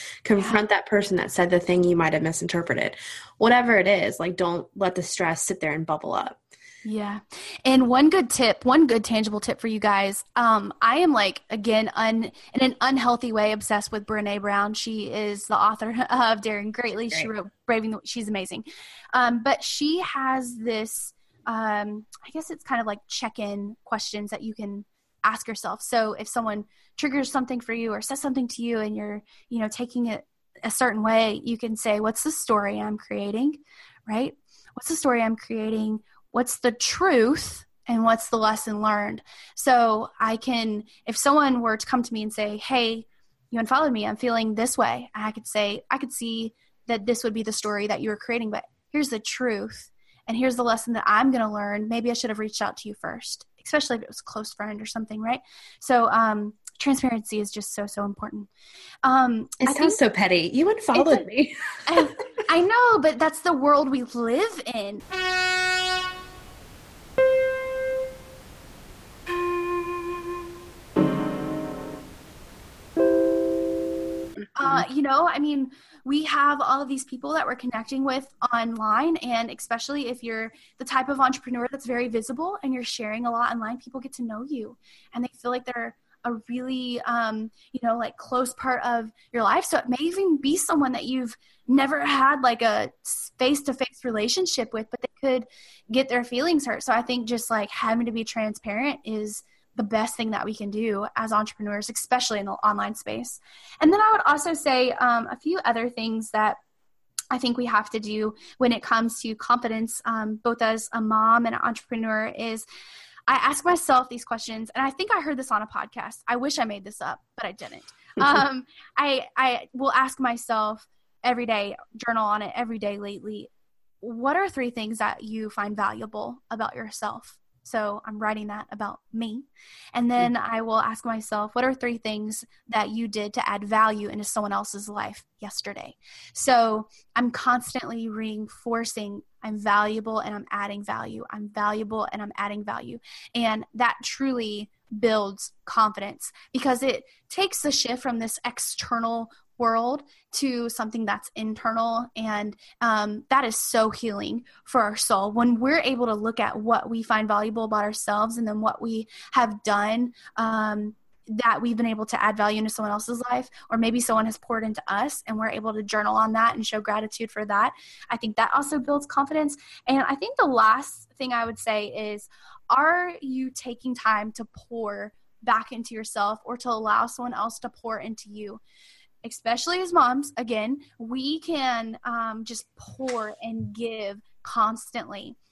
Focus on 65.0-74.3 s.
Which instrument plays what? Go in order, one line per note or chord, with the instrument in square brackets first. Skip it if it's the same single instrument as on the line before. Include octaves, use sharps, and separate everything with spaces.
[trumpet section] F#4
[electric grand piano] C5
[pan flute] F4
[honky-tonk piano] D3 D#3 F#3 G#3 C4 D4
[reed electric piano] E4 G4 C5